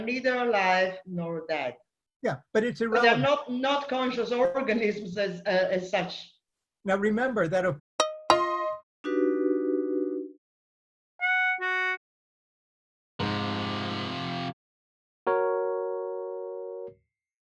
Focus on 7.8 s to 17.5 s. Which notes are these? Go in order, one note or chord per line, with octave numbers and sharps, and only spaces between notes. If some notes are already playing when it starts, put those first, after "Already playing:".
D#5
F4 D#5 C6
D4 D#4 F#4 G4 B4
F#5
F#4
G#2 C3 F3
F#4 A#4 C#5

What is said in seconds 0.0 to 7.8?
neither alive nor dead. Yeah, but it's irrelevant. But they're not not conscious organisms as uh, as such. Now remember that of